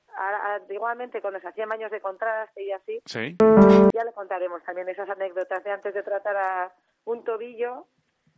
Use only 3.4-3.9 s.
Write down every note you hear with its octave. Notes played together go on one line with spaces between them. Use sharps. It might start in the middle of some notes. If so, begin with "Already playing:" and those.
Already playing: A3
G3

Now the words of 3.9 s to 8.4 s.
ya le contaremos también esas anécdotas de antes de tratar a un tobillo